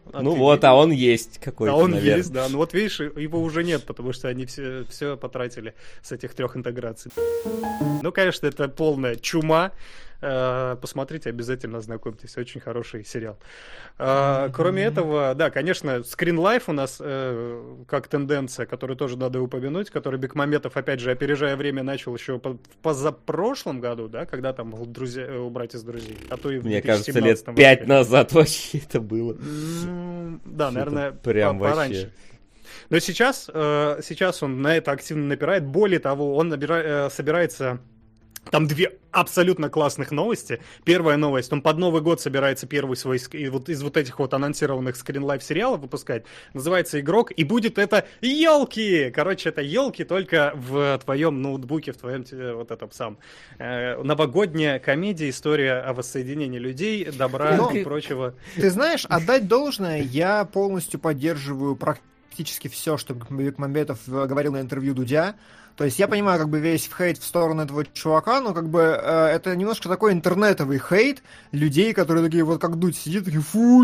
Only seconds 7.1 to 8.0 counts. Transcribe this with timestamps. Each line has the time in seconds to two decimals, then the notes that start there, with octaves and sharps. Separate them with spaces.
7.17 A#4
7.45 A3
7.63 G#5
7.81 D3